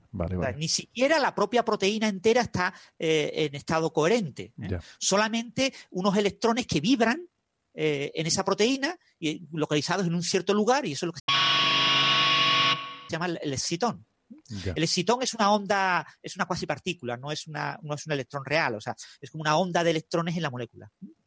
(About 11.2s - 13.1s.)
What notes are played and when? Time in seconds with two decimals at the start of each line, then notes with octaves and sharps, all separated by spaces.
11.29 C#3 E3